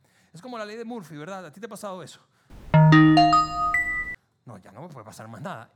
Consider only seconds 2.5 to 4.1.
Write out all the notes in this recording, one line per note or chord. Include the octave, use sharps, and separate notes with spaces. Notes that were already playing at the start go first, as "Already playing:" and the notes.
D#3
D#4
F5
D#6
B6